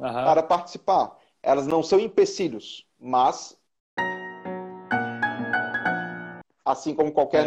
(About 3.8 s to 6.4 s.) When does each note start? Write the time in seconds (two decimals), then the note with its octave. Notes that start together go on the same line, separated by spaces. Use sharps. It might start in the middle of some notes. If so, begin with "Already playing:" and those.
3.97 F#3 A#5 A#6
4.45 F#3
4.91 A#2 F#5 F#6
5.22 G#5 G#6
5.39 A#2
5.53 F#5 F#6
5.74 G#6
5.85 F3 F#5 F#6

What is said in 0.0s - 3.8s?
para participar. Elas não são empecilhos, mas,